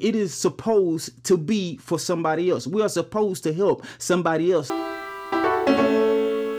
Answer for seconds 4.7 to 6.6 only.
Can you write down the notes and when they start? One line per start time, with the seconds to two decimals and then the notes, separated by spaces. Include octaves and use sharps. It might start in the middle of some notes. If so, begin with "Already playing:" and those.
Already playing: E4 G4
5.32 E4 G4
5.44 F#4 A4
5.67 A3 C#4
5.77 A3 C#4